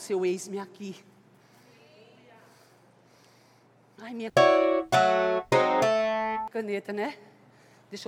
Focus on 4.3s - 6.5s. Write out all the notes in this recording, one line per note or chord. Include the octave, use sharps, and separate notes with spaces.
E4 F#4 C#5 D5
F#3 A3 F#4
F#3 G#3 C4 D#4
A3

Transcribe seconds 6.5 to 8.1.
caneta, né? Deixa